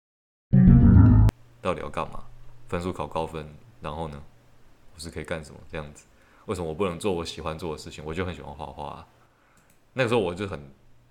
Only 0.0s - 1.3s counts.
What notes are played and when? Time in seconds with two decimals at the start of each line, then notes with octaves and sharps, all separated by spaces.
0.53 C3 F#3
0.67 E1 C#2 C3 A#3
0.80 D1 F#2 A#2 C4
0.94 D#2 G#2 B3 C#4
1.09 G#1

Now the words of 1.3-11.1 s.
到底要干嘛？分数考高分，然后呢，我是可以干什么？这样子，为什么我不能做我喜欢做的事情？我就很喜欢画画啊，那个时候我就很。